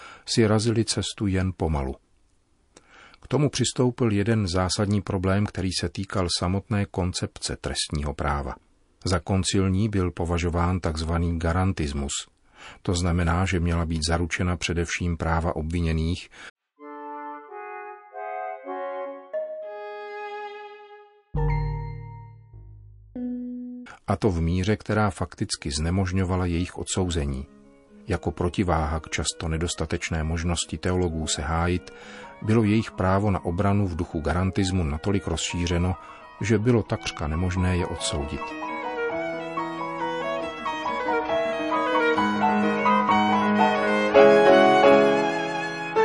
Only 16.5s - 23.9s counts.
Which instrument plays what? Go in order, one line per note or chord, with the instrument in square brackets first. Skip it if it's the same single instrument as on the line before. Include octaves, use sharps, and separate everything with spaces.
[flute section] D4 A4 C6
F#4 G#4
G#4 C5 E5 F#5
C#4 F#4 C#5 C6
[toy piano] D#5
[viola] G#4
[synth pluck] G1 D3 G4 A#4 A5
A1 A#5 C7
G#1
B3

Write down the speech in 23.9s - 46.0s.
a to v míře, která fakticky znemožňovala jejich odsouzení. Jako protiváha k často nedostatečné možnosti teologů se hájit, bylo jejich právo na obranu v duchu garantismu natolik rozšířeno, že bylo takřka nemožné je odsoudit.